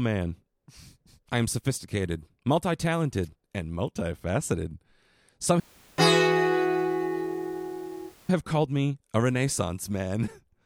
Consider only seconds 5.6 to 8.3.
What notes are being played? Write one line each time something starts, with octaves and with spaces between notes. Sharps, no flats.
E3 F#4 G#4